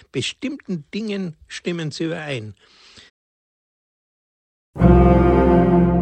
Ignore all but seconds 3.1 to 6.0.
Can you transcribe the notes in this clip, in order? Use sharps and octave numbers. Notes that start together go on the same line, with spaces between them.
C2 F3